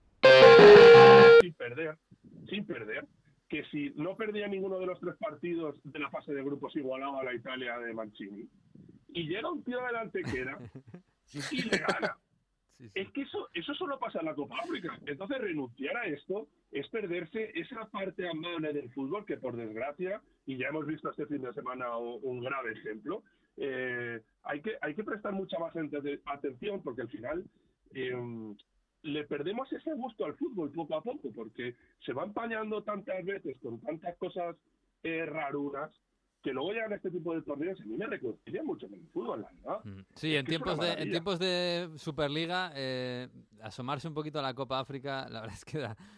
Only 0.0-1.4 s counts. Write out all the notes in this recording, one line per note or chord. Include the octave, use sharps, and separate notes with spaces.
C3 C5
A#4
F3 G#3 C4 G#4
A#4
C3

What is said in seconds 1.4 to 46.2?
sin perder, sin perder, que si no perdía ninguno de los tres partidos de la fase de grupos igualaba a la Italia de Mancini. Y llega un tío del Antequera y le gana. Sí, sí. Es que eso, eso solo pasa en la Copa África. Entonces, renunciar a esto es perderse esa parte amable del fútbol que, por desgracia, y ya hemos visto este fin de semana un, grave ejemplo, eh, hay, que, hay que prestar mucha más atención porque al final eh, le perdemos ese gusto al fútbol poco a poco porque se va empañando tantas veces con tantas cosas eh, rarunas que luego llegan a este tipo de torneos y a mí me reconcilia mucho con el fútbol, verdad. Mm. Sí, en tiempos, de, en tiempos de Superliga, eh, asomarse un poquito a la Copa África, la verdad es que da-